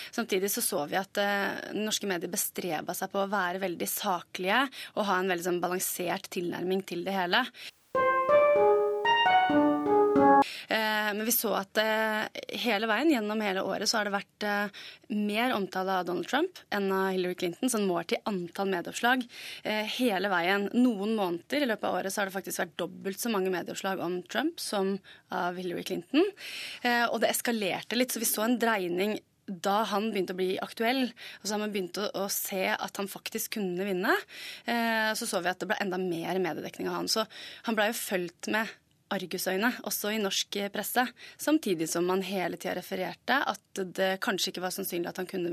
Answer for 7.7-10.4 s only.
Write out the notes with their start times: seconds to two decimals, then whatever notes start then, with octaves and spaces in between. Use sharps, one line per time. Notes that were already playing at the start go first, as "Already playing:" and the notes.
7.95 C5
8.29 D5
8.56 G#4
9.05 A#5
9.26 F#5
9.50 D4
9.86 G#4
10.16 C#4